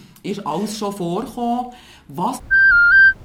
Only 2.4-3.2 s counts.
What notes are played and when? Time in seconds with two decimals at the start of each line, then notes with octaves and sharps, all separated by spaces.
2.51 G6
2.71 F6
2.91 G6